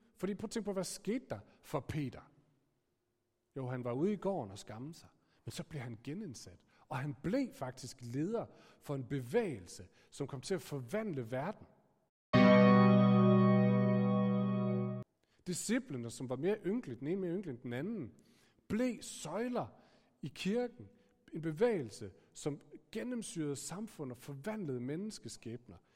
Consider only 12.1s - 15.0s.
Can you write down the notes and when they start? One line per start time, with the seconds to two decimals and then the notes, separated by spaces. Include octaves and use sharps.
12.33 B2 G3 D#5 C#6